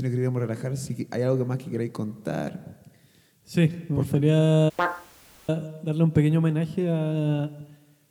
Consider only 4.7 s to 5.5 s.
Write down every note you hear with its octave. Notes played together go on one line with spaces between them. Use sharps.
F3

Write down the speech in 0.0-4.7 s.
nos queríamos relajar, si hay algo más que queráis contar. Sí, me gustaría